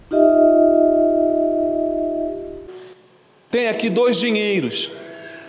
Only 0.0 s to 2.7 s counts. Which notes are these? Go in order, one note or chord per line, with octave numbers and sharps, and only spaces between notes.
D#4 F4 G4 D#5 E5